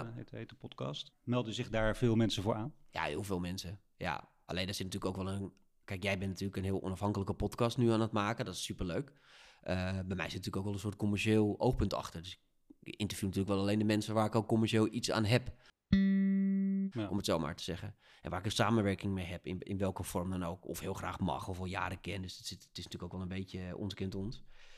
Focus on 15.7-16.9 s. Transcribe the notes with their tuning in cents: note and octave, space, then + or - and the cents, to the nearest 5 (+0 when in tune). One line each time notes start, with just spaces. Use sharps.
G3 -15